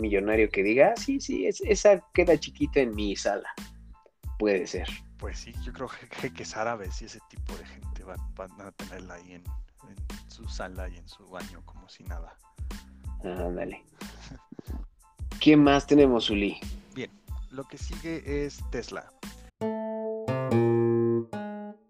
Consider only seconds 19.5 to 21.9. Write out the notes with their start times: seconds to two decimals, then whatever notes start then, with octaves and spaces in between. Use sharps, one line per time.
19.61 A3
20.28 C3
20.51 A#2
21.33 G#3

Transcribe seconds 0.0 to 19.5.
millonario que diga, ah, sí, sí, esa queda chiquita en mi sala. Puede ser. Pues sí, yo creo que, que es árabes y ese tipo de gente van, a tenerla ahí en, su sala y en su baño como si nada. Ándale. ¿Qué más tenemos, Uli? Bien, lo que sigue es Tesla.